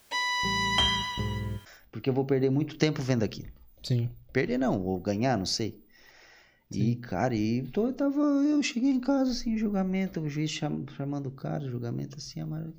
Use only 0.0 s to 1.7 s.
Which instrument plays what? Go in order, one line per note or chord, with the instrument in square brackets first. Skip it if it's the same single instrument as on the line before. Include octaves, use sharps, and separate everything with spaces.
[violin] B5
[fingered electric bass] A1 G3
[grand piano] G7
[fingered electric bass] B1 G#2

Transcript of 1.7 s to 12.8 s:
porque eu vou perder muito tempo vendo aquilo. Sim. Perder não, ou ganhar, não sei. E, cara, e então eu tava. Eu cheguei em casa assim, julgamento, o juiz cham, chamando o cara, julgamento assim, amarelo.